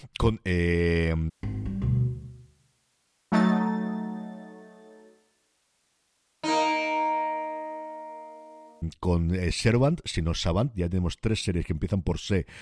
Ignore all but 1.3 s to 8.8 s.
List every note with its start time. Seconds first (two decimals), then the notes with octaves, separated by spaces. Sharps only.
1.43 G#1
1.66 G3
1.82 D2 B2
3.32 F#3 A3 D#4 A6
6.44 A#3 D#4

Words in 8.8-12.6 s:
con eh, Servant, sino Savant. Ya tenemos tres series que empiezan por C